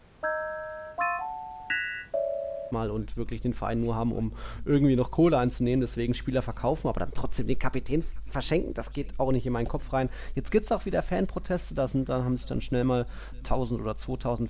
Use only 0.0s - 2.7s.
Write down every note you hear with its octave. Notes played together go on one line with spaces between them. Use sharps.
D#5 A#5 E6 G6 G#6
F5 C6 C#6 E6 A6 D#7
F#5 A5
F#6 G#6 A#6 B6 E7 F7
C#5 D5 E5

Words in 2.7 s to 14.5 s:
mal, und wirklich den Verein nur haben, um irgendwie noch Kohle einzunehmen, deswegen Spieler verkaufen, aber dann trotzdem den Kapitän verschenken, das geht auch nicht in meinen Kopf rein. Jetzt gibt es auch wieder Fanproteste, da sind, dann haben sich dann schnell mal 1000 oder 2000